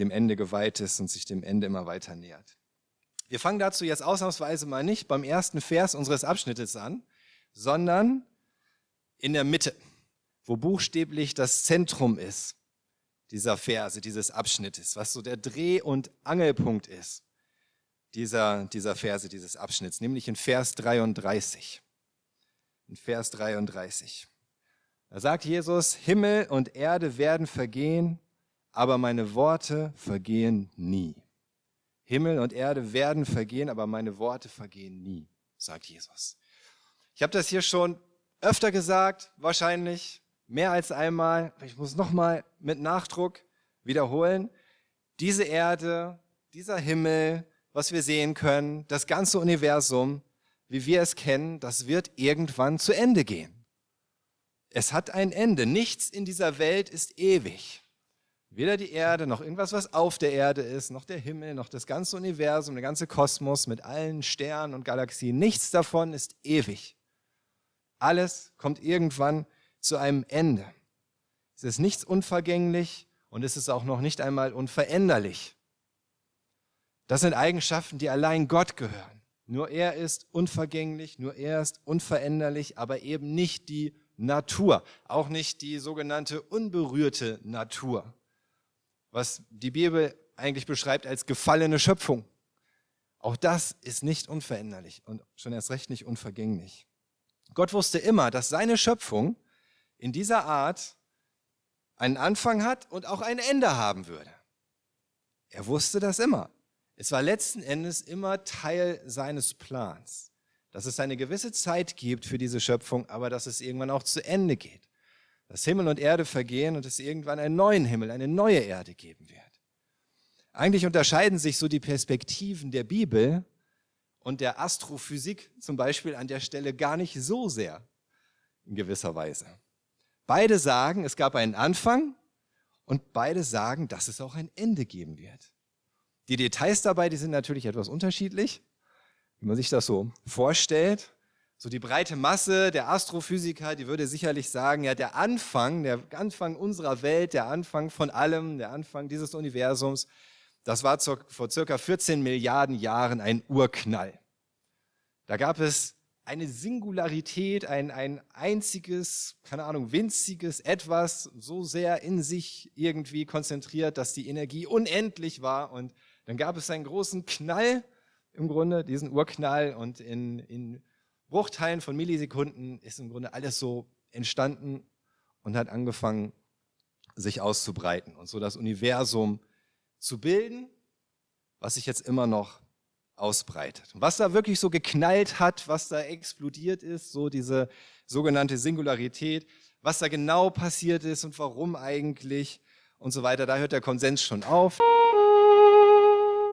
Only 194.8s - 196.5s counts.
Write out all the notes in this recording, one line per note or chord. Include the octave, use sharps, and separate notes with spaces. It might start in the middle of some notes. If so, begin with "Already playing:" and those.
Already playing: A#4
G#4